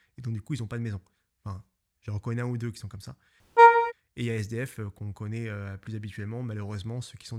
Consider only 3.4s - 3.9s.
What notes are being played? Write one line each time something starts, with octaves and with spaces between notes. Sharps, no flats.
A#4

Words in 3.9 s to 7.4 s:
Et il y a SDF euh, qu'on connaît euh, plus habituellement, malheureusement, ceux qui sont